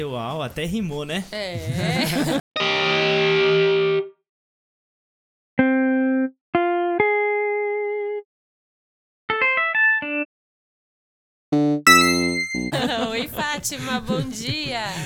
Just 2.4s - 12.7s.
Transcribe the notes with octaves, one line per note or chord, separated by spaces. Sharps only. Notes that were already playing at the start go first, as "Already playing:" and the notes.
G4 D#5
C4
F4
G#4
A4
C5
E5
A5
D4
D3
F2 E6 B6
C7
B1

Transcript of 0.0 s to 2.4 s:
Uau, até rimou, né? É.